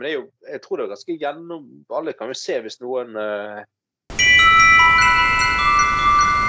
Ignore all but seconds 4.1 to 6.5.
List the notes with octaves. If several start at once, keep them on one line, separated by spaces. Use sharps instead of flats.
B6 D7 F#7
E6
B6 D7 F#7
B5
F#6 C7 E7
B5
F#6 C7 E7
D6
F#6 C7
D6
F#6 C7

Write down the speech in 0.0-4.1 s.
Men jo, jeg tror det er ganske gjennom Alle kan jo se hvis noen eh,